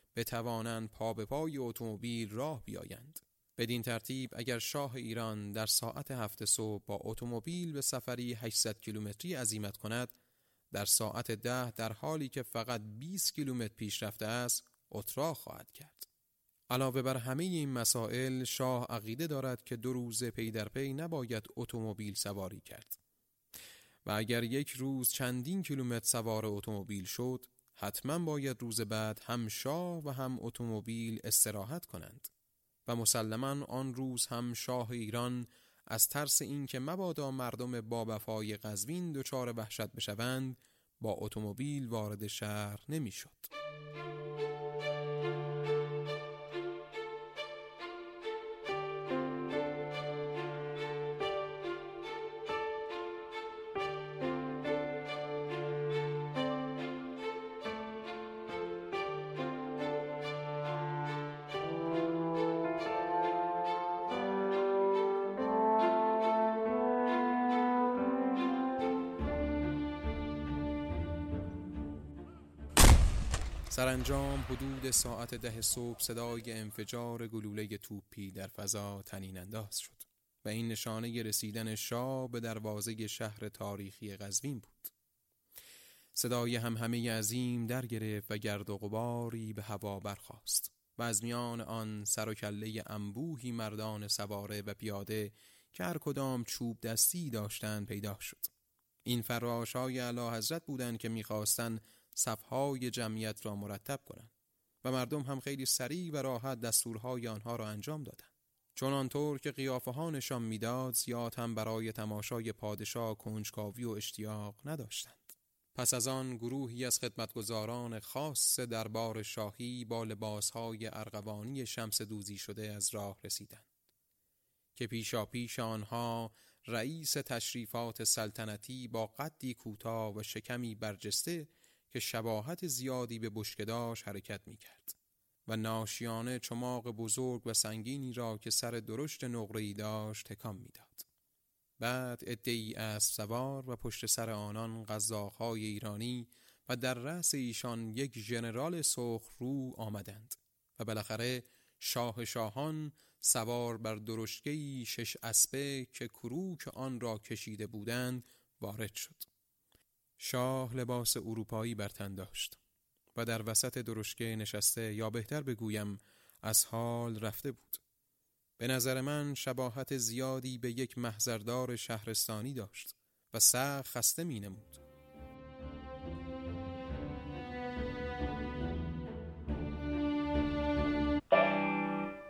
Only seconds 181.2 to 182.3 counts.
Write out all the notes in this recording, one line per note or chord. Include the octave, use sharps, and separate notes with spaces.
E3 G3 D4 D5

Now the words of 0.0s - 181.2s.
بتوانند پا به پای اتومبیل راه بیایند. بدین ترتیب اگر شاه ایران در ساعت هفت صبح با اتومبیل به سفری 800 کیلومتری عزیمت کند در ساعت ده در حالی که فقط 20 کیلومتر پیش رفته است اتراق خواهد کرد. علاوه بر همه این مسائل شاه عقیده دارد که دو روز پی در پی نباید اتومبیل سواری کرد. و اگر یک روز چندین کیلومتر سوار اتومبیل شد حتما باید روز بعد هم شاه و هم اتومبیل استراحت کنند و مسلما آن روز هم شاه ایران از ترس اینکه مبادا مردم با وفای قزوین دچار وحشت بشوند با اتومبیل وارد شهر نمی‌شد. حدود ساعت ده صبح صدای انفجار گلوله توپی در فضا تنین انداز شد و این نشانه رسیدن شاه به دروازه شهر تاریخی قزوین بود. صدای همهمه عظیم در گرفت و گرد و غباری به هوا برخاست و از میان آن سر و کله انبوهی مردان سواره و پیاده که هر کدام چوب دستی داشتند پیدا شد. این فراش های علا حضرت بودند که می‌خواستند صفهای جمعیت را مرتب کنند و مردم هم خیلی سریع و راحت دستورهای آنها را انجام دادند. چون آنطور که قیافه ها نشان می‌داد زیاد هم برای تماشای پادشاه کنجکاوی و اشتیاق نداشتند. پس از آن گروهی از خدمتگزاران خاص دربار شاهی با لباسهای ارغوانی شمس دوزی شده از راه رسیدند که پیشا پیش آنها رئیس تشریفات سلطنتی با قدی کوتاه و شکمی برجسته که شباهت زیادی به بشکداش حرکت می کرد و ناشیانه چماق بزرگ و سنگینی را که سر درشت نقره‌ای داشت تکان می‌داد. بعد ادهی از سوار و پشت سر آنان غذاهای ایرانی و در رأس ایشان یک ژنرال سرخ رو آمدند و بالاخره شاه شاهان سوار بر درشگهی شش اسبه که کروک آن را کشیده بودند وارد شد شاه لباس اروپایی بر تن داشت و در وسط درشگه نشسته یا بهتر بگویم از حال رفته بود به نظر من شباهت زیادی به یک محضردار شهرستانی داشت و سخت خسته می نمود.